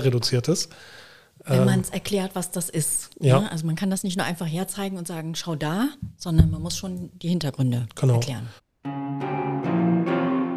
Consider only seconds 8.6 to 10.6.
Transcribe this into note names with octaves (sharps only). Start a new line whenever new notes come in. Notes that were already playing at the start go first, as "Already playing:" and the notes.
C#3
D2 C#3 G4
A#2 E3 F3 D#5
C4 F4 G4 C5 C#5